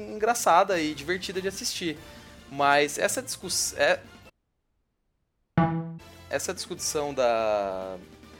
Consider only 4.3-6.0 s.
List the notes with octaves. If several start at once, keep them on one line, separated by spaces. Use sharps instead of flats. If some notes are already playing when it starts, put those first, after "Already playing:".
E3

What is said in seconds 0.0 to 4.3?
engraçada e divertida de assistir. Mas essa discussão, é,